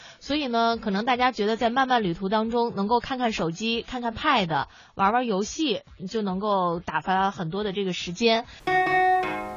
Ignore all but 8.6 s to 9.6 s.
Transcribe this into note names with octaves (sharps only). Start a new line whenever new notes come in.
F#4
F#4
G#2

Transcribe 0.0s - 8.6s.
所以呢，可能大家觉得在漫漫旅途当中，能够看看手机、看看 Pad、玩玩游戏，就能够打发很多的这个时间。